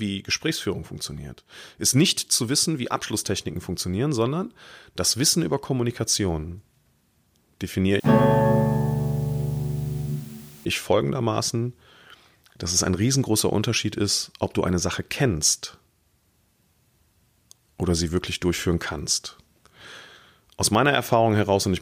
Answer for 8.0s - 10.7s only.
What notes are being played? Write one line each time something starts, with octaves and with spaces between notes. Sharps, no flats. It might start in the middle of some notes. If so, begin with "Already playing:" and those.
D2 B2 E3 A3 C#5